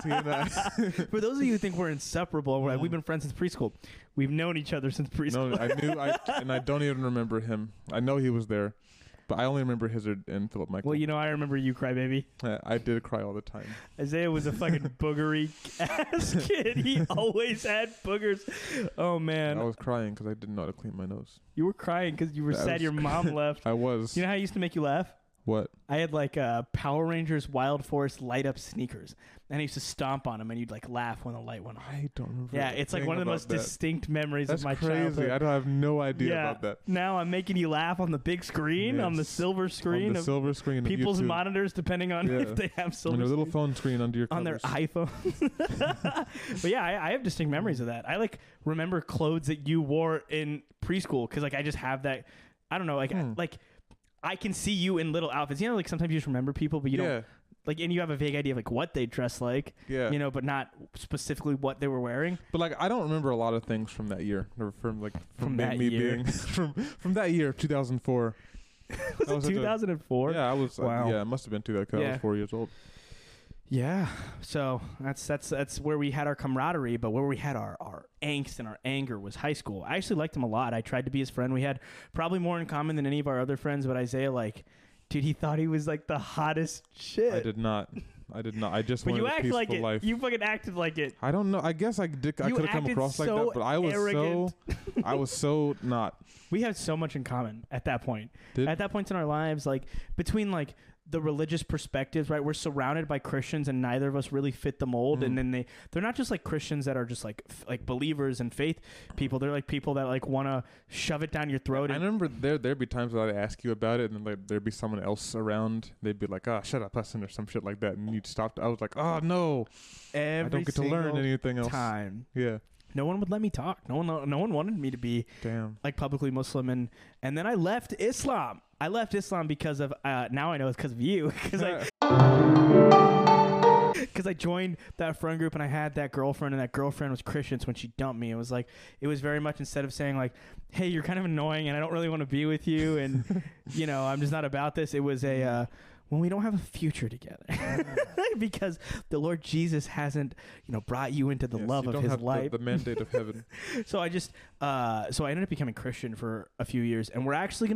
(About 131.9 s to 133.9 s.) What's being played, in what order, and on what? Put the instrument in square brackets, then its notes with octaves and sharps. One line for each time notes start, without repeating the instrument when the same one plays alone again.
[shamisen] D4
[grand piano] C3
[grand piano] D3 [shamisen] D4
[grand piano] D#3
[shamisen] F4
[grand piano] A3
G3
[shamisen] G4
A4
A#4